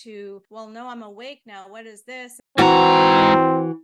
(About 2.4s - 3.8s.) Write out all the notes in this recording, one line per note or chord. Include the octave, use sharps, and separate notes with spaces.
G#2 E3 C4 F#4 A#5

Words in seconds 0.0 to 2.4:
to well no i'm awake now. What is this?